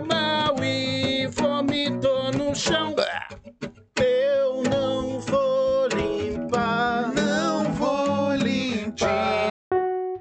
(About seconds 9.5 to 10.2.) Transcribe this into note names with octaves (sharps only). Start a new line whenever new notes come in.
F#4